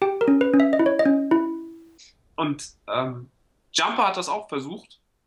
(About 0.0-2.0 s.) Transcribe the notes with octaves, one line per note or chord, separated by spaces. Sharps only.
G4 G5
A#4
C#4
B4
C#4
E5
D#5
E4
C#5
D#5
C#4
E4